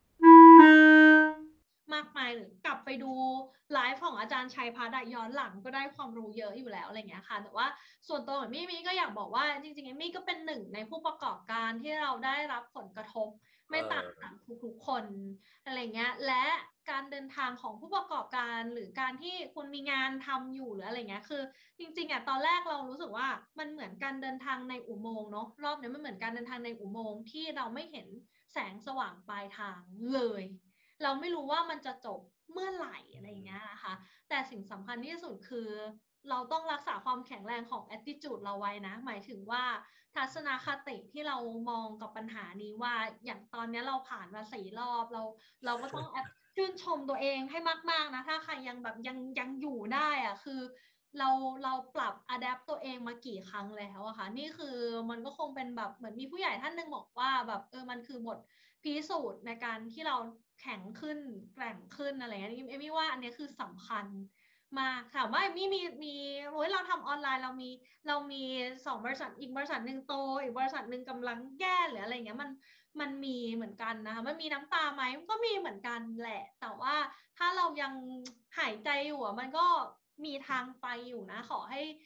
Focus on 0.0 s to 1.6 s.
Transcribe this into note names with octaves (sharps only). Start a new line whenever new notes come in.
E4
D#4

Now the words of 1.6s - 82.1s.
มากมายหรือกลับไปดูไลฟ์ของอาจารย์ชัยพัฒน์ย้อนหลังก็ได้ความรู้เยอะอยู่แล้วอะไรเงี้ยค่ะ แต่ว่าส่วนตัวของมี่มี่ก็อยากบอกว่าจริงๆมี่ก็เป็นหนึ่งในผู้ประกอบการที่เราได้รับผลกระทบไม่ต่างกันทุกๆคนอะไรเงี้ยและการเดินทางของผู้ประกอบการหรือการที่คุณมีงานทำอยู่หรืออะไรเงี้ยคือจริงๆอะตอนแรกเรารู้สึกว่ามันเหมือนการเดินทางในอุโมงค์เนาะรอบนี้มันเหมือนการเดินทางในอุโมงค์ที่เราไม่เห็นแสงสว่างปลายทางเลยเราไม่รู้ว่ามันจะจบเมื่อไหร่อะไรเงี้ยนะคะแต่สิ่งสำคัญที่สุดคือ เราต้องรักษาความแข็งแรงของ attitude เราไว้นะ หมายถึงว่า ทัศนคติที่เรามองกับปัญหานี้ว่าอย่างตอนนี้เราผ่านมาสี่รอบเราเราก็ต้องชื่นชมตัวเองให้มาก ๆ นะ ถ้าใครยังแบบยังยังอยู่ได้อะคือเราเราปรับอัดแอปตัวเองมากี่ครั้งแล้วอะค่ะ นี่คือมันก็คงเป็นแบบเหมือนมีผู้ใหญ่ท่านหนึ่งบอกว่าแบบเออมันคือบทพิสูจน์ในการที่เราแข็งขึ้นแกร่งขึ้นอะไรเงี้ยเอมี่ว่าอันนี้คือสำคัญมากถามว่าเอมี่มีมีโอ้ยเราทำออนไลน์เรามีเรามีสองบริษัทอีกบริษัทหนึ่งโต อีกบริษัทหนึ่งกำลังแก้หรืออะไรเงี้ยมันมันมีเหมือนกันนะคะมันมีน้ำตาไหมก็มีเหมือนกันแหละ แต่ว่าถ้าเรายังหายใจอยู่อะมันก็มีทางไปอยู่นะ ขอให้